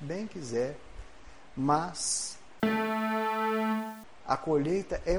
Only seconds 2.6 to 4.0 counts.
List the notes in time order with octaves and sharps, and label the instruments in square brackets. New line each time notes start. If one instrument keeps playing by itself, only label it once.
[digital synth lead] A3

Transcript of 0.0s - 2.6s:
bem quiser, mas